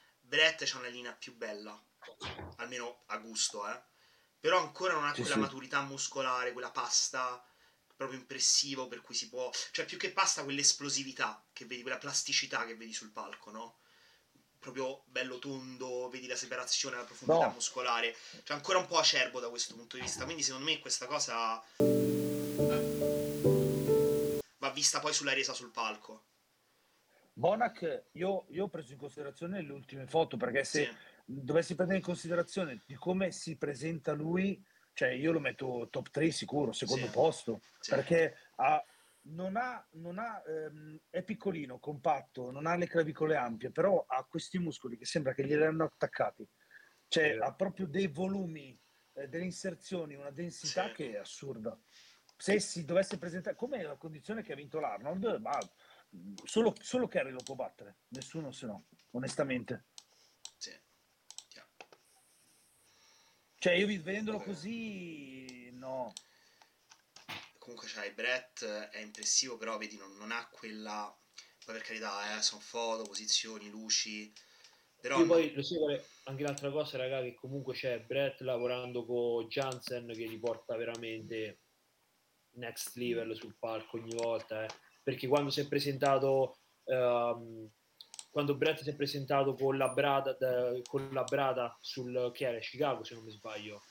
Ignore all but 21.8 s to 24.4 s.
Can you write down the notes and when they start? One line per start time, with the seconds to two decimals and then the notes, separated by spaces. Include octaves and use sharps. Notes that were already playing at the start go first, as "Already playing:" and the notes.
Already playing: B2 G3 D4 A4 D5
22.58 D2 D3 B3 D4 A4 D5
23.01 A4 D5
23.44 D2 D3 B3 D4 G4 B4
23.87 A4